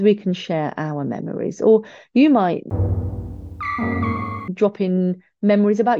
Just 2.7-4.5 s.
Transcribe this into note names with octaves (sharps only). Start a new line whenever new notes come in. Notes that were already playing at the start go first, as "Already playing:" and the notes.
A#1 E2 G2
D6 B6 C7
F#2 G#3 A#3
G#2 C#6 C7